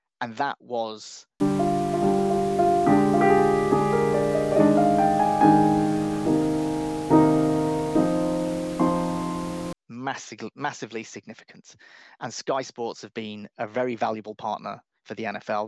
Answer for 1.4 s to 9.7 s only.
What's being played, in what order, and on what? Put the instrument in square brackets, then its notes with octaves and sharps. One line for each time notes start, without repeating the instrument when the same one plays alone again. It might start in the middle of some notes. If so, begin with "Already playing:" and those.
Already playing: [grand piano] D3 G3 D4 G4
F4
F4
D3 G3 D4 G4
F4
F4
D3 G#3 D4 G4
F4
G4
G#4
D3 G#3 D4 G#4
A#4
D5
D#5
D5
D#3 G#3 D4 D#5
F5
G5
G#5
D#3 G#3 D4 G#5
C3 D#3 A#3 D#4
C3 D#3 A#3 D#4 A#5
F3 C4 D#4
F3 C4 D#4 C6